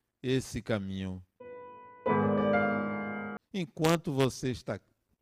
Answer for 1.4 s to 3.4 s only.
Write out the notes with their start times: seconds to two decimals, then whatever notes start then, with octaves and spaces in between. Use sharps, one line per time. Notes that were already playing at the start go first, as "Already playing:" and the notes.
Already playing: B4
2.06 G#2 D#3 G#3 B3 B4
2.22 D5
2.38 D5
2.53 F5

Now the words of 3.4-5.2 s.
enquanto você está,